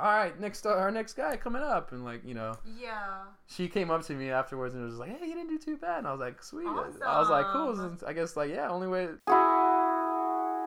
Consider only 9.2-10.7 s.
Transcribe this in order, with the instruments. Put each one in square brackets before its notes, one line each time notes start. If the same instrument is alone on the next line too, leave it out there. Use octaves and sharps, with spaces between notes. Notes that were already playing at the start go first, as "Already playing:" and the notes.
[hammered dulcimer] E4 F#4 G#4